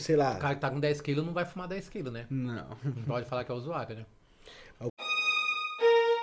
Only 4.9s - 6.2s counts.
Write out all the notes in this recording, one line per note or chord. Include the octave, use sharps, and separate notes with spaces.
D#6
A#4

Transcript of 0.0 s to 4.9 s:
sei lá. O cara que tá com 10 quilos não vai fumar 10 quilos, né? Não. Não pode falar que é usuário, né? O